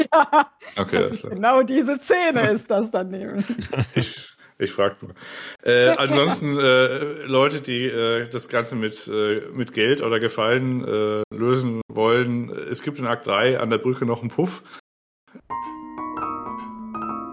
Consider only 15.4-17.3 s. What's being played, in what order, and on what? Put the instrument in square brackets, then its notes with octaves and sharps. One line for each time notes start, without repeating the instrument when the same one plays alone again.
[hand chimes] B3 [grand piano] A#5 C6
[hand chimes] D#4
B3
[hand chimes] D#4 [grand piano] B5 C#6
[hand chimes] A#4 [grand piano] E6
[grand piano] C#6 D#6
[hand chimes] B3
[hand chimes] A3 [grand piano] B5 C#6
[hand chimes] A3
A3
[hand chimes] E4 [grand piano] D#6
[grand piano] E6
[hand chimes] C4 [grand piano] C#6 D#6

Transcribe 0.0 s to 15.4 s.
ja, okay, genau diese Szene ist das dann eben. ich ich frage nur. Äh, ansonsten äh, Leute, die äh, das Ganze mit, äh, mit Geld oder Gefallen äh, lösen wollen, es gibt in Akt 3 an der Brücke noch einen Puff.